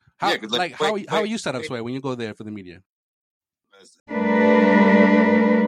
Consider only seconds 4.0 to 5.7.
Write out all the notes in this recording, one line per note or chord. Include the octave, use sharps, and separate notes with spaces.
G3 A3 D4 A#4 B4